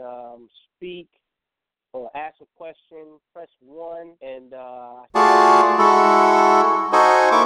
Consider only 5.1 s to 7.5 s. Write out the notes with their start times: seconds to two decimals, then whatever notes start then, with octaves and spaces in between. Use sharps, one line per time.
5.15 A3 F4 F#4 G#4 D5 A5
5.78 G#3 E4 F#4 A4
6.93 D#4 F#4 A4 C5 D#5 G#5
7.32 A#3 E4 C#6 D6